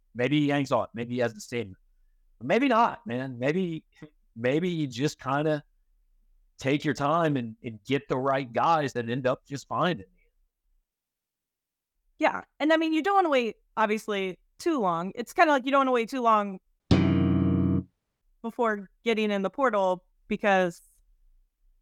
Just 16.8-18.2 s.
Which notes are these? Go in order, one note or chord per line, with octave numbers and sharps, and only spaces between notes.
F#2 C3 D#3 E3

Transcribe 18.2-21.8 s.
before getting in the portal because